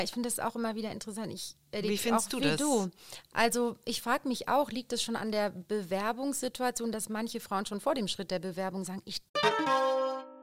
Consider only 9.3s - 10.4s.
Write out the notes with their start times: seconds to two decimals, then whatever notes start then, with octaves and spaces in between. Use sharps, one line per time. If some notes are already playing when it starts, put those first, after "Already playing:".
9.35 D5
9.43 G#3
9.51 A4
9.59 D#4
9.66 C4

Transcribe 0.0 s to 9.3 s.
ich finde das auch immer wieder interessant. Ich wie findest du das? Du. Also ich frage mich auch, liegt es schon an der Bewerbungssituation, dass manche Frauen schon vor dem Schritt der Bewerbung sagen, ich